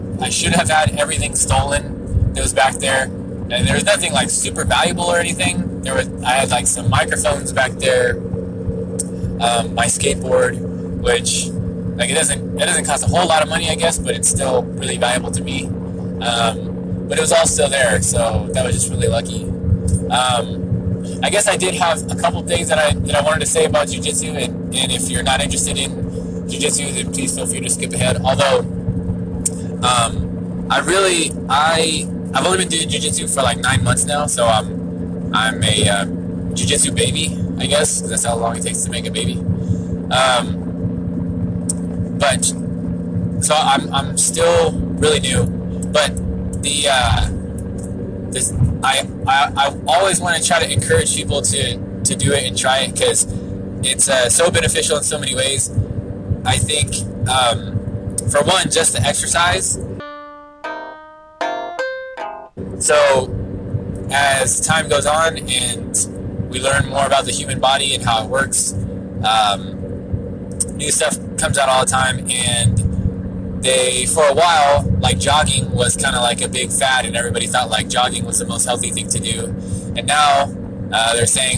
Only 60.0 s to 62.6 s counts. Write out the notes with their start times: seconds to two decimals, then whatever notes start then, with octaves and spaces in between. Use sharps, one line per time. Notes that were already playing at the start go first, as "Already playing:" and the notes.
Already playing: D4
60.64 C3 G3 A#3 D#4
61.41 C3 D#3 A#3 F4
61.79 C5
62.17 C3 F3 G#3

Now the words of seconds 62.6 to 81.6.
So as time goes on and we learn more about the human body and how it works, um, new stuff comes out all the time and they for a while like jogging was kind of like a big fad and everybody thought like jogging was the most healthy thing to do and now uh, they're saying